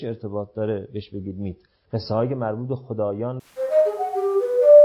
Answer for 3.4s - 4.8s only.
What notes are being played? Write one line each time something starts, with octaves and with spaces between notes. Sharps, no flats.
C5
D#5
G#4
F#5
G4
B4
D5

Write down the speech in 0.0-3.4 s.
ارتباط داره بهش بگید میت. قصه هایی که مربوط به خدایان